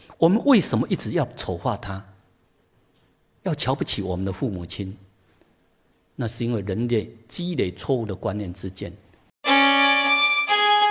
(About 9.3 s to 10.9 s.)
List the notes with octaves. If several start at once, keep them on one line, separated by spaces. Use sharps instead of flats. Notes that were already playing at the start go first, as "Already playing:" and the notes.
C#4 D5
D6
G#4 G#5